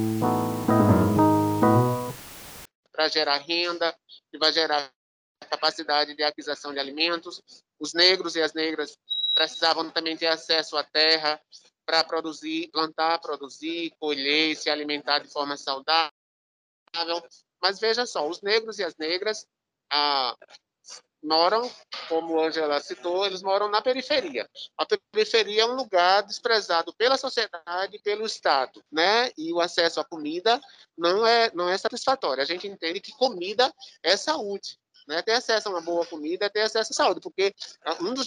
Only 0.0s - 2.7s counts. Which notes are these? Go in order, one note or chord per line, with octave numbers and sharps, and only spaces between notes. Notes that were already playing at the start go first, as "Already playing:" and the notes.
Already playing: A2
E3 B3 D#4 F#4 A4
A2 B3 E4 B4 D#5
G#2
F#2
G#2
D#3 G#3 D#4
A2 B3 F#4 B4 D#5
B2